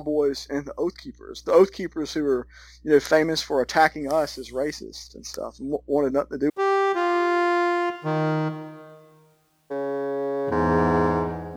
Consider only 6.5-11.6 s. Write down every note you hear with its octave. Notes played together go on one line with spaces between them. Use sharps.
G4
F4
D#3
C#3
E2 G#2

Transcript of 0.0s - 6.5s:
Boys and the Oath Keepers. The Oath Keepers who are you know famous for attacking us as racist and stuff and wanted nothing to do